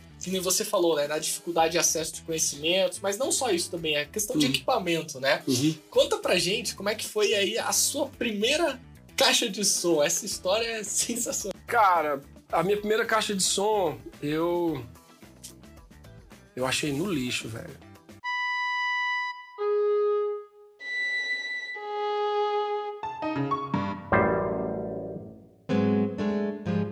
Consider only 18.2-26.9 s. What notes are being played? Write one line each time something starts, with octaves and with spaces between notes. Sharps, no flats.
B5
G#4
B6
G#4
A5
D#4
C#3
C#6
G2
A1 F#2 G3 C5
G#2 B2 F#3 G#3 B3 C4
G#3 A3 D4
G#2 F3 G3 G#3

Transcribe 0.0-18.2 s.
que nem você falou, né? Na dificuldade de acesso de conhecimentos, mas não só isso também, é questão de uhum. equipamento, né? Uhum. Conta pra gente como é que foi aí a sua primeira caixa de som. Essa história é sensacional. Cara, a minha primeira caixa de som, eu. Eu achei no lixo, velho.